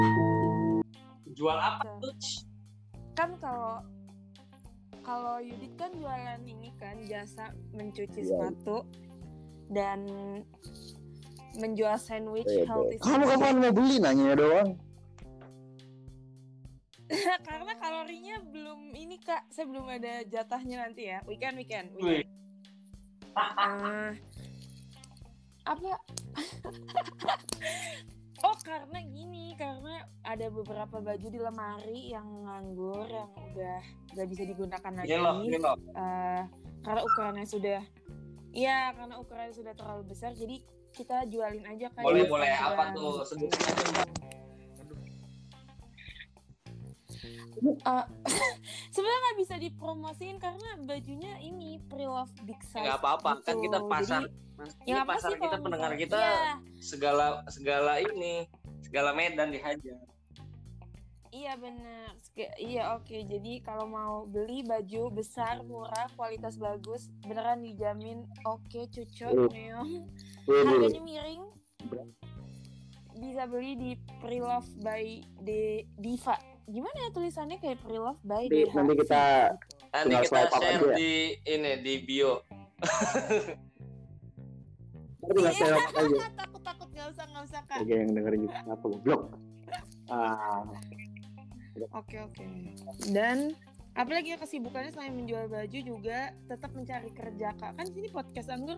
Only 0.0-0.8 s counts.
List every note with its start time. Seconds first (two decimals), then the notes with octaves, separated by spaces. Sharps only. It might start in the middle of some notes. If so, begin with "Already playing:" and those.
Already playing: A2 A#5 A#6
0.16 E3
0.42 E3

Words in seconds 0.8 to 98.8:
Jual apa tuh? kan kalau kalau Yudit kan jualan ini kan jasa mencuci Iya. sepatu dan menjual sandwich Iya, healthy Kamu kapan mau beli nanya doang? karena kalorinya belum ini kak. Saya belum ada jatahnya nanti ya. Weekend weekend weekend. Eh, apa? Oh karena gini. Karena ada beberapa baju di lemari yang nganggur yang udah gak bisa digunakan lagi. Loh, ini loh. Eh, karena ukurannya sudah iya karena ukurannya sudah terlalu besar. Jadi kita jualin aja kan Boleh, boleh. Apa tuh? Sebutin Eh, sebenarnya nggak bisa dipromosiin karena bajunya ini pre-love big size Nggak apa-apa, kan gitu. kita pasar. Jadi, ya apa pasar sih kita pendengar misalnya- kita Iya, segala segala ini, segala medan dihajar. iya benar. Iya oke. Jadi kalau mau beli baju besar, murah, kualitas bagus, beneran dijamin oke, cucok, Uh. neong. Harganya miring. Bisa beli di Pre-Love by De Diva. Gimana ya tulisannya kayak Pre-Love by Nanti- nanti kita- Nanti kita share aja ya. di ini di bio. Nanti nggak saya aja. takut takut nggak usah nggak usah kak. Oke, yang dengerin juga apa goblok. Ah, Oke oke. Dan apalagi ya kesibukannya selain menjual baju juga tetap mencari kerja kak. Kan sini podcast anggur.